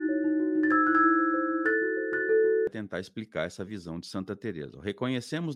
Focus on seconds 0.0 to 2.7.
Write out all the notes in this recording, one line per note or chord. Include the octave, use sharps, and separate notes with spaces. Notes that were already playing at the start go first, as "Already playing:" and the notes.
Already playing: D#4 E4 F#4 F#6 A6
C#5
D#4
F#4
D#4
A6
C5 E6 G#6
E4 F#6
E6 G#6
E4
C5
C5
E4
A4 F#6 A6
F#4
C5
F#4 F#6 A6
A4
F#4